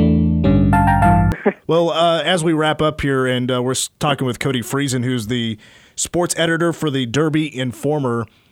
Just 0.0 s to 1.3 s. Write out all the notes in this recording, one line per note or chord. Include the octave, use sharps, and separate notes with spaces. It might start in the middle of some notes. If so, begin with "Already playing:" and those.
Already playing: E2 E3 A3 D4
A1 G2 D3 G3 C#4
F5 A5
G5 A#5
A1 G2 E3 F5 A5